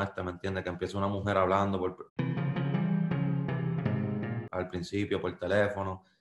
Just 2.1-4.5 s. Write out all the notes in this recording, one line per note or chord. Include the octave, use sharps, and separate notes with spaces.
C3 E3
C#3 F3
C#3 F3
E3 G3
C#3 F3
C3 E3
C#3
G#2 C3
A#2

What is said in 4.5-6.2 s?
al principio por teléfono